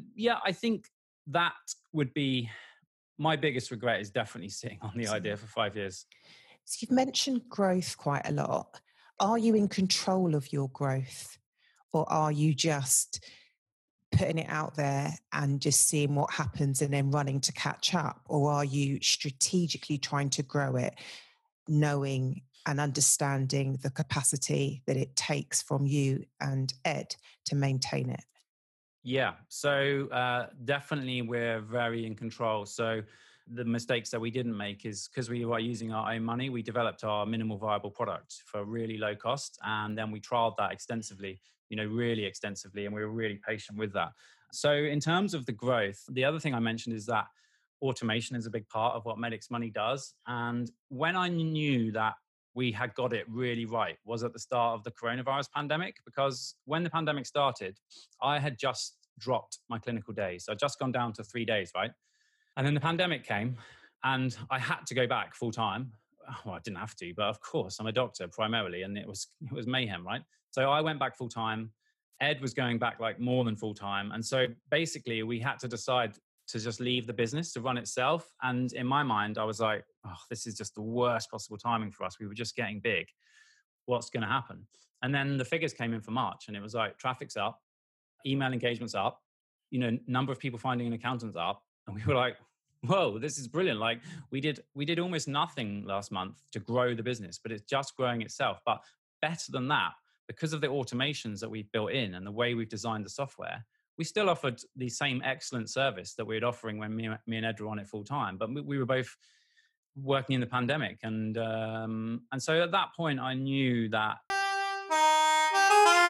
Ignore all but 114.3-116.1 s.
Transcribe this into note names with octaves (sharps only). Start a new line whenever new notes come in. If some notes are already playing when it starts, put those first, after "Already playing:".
Already playing: G4
D#4
G4
G#4
F4